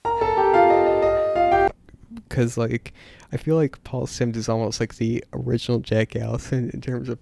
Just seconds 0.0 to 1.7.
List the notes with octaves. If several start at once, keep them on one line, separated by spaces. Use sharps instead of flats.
A#4 A#5
A4 A5
A5
G4 G5
F4 F5
D#5
D#5
D#5
F4 F5
G4 G5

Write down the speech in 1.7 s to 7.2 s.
because like I feel like Paul Simms is almost like the original Jack Allison in terms of